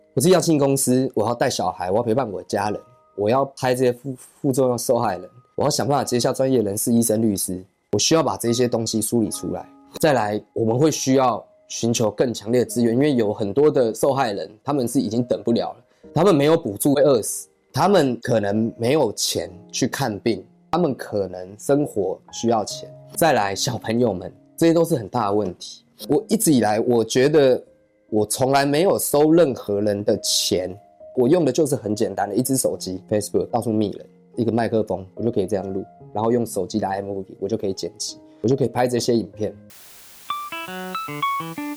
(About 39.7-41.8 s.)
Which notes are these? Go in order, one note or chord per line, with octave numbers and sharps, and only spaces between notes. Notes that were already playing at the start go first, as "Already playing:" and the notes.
D6
E4
F#3
E6
D3
C#6
E3
D4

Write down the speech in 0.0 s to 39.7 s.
我自己要进公司，我要带小孩，我要陪伴我的家人。我要拍这些副副作用受害人，我要想办法接下专业人士、医生、律师。我需要把这些东西梳理出来。再来，我们会需要寻求更强烈的资源，因为有很多的受害人，他们是已经等不了了，他们没有补助会饿死，他们可能没有钱去看病，他们可能生活需要钱。再来，小朋友们，这些都是很大的问题。我一直以来，我觉得我从来没有收任何人的钱。我用的就是很简单的一支手机，Facebook 到处密人，一个麦克风，我就可以这样录，然后用手机的 iMovie，我就可以剪辑，我就可以拍这些影片，